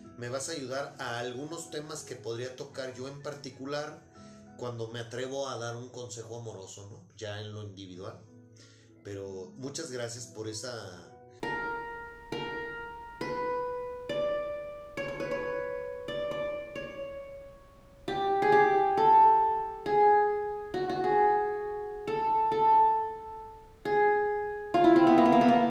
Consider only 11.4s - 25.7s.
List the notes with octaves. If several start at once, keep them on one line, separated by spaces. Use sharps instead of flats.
A#4
A#4
B4
D5
C#5
C#5
B4
C#5
D5
D5
C#5
G4
G#4
G4
A4
G#4
F#4
F#4
G#4
A4
A4
G#4
F4
E4
C4
B3
A#3
B3
A#3
B3
A#3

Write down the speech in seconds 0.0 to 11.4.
me vas a ayudar a algunos temas que podría tocar yo en particular cuando me atrevo a dar un consejo amoroso, ¿no? Ya en lo individual. Pero muchas gracias por esa,